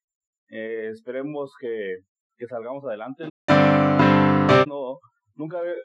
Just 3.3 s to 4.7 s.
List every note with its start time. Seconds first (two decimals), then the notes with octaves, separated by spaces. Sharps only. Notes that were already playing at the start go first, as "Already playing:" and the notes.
3.48 G2 D3 C4 D5
3.99 G2 D3 C4
4.49 C3 C4 D5